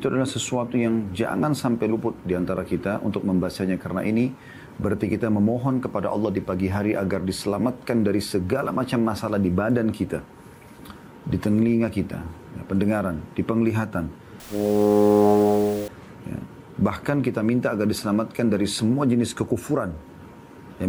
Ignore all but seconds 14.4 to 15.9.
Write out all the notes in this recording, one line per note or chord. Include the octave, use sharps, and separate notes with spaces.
G#2